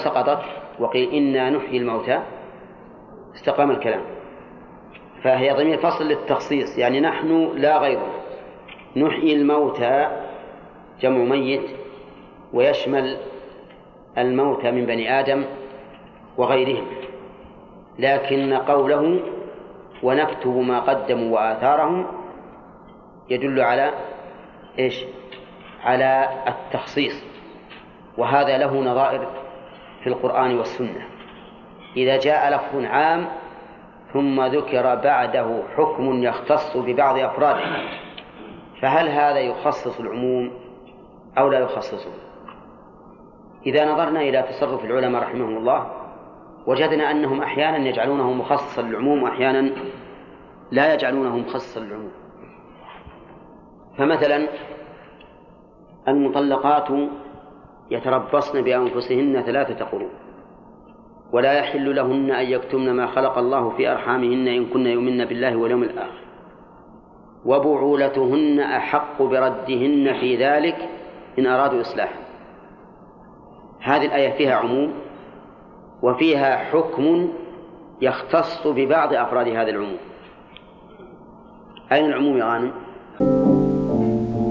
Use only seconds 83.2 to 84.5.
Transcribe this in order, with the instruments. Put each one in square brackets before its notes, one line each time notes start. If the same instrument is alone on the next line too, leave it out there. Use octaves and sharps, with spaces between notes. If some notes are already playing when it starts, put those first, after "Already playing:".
Already playing: [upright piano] D3 G3 C4
D3 G3 C4
A#2 A3 D4
A#2 A3